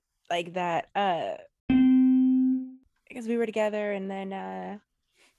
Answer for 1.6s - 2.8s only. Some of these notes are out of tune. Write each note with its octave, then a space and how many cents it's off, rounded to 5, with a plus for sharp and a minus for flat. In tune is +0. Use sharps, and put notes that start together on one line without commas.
C4 -20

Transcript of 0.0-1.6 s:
like that uh